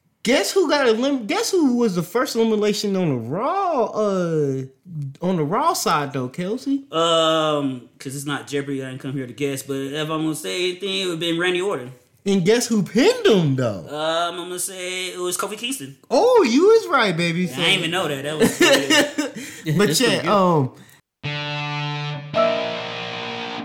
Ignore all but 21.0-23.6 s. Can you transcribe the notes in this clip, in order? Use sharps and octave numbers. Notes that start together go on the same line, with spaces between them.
D3
A#3 D4 D#5 E5 E6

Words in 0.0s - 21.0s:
Guess who got elim- Guess who was the first elimination on the Raw? Uh, on the Raw side though, Kelsey. Um, because it's not Jeopardy, I didn't come here to guess. But if I'm gonna say anything, it would have been Randy Orton. And guess who pinned him though? Um, I'm gonna say it was Kofi Kingston. Oh, you was right, baby. I didn't even know that. That was but yeah, um,